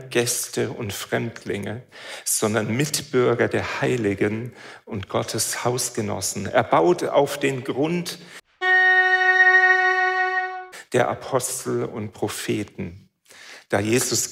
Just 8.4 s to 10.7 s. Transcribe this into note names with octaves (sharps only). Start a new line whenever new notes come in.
F#4 A#6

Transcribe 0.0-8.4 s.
Gäste und Fremdlinge, sondern Mitbürger der Heiligen und Gottes Hausgenossen, erbaut auf den Grund